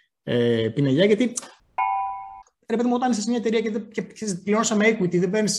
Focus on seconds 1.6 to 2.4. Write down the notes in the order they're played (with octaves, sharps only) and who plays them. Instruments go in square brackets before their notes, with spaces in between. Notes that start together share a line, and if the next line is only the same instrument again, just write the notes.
[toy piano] G5 A5 B5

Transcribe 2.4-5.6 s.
ρε παιδί μου, όταν είσαι σε μια εταιρεία και, και, και πληρώσαμε equity, δεν παίρνεις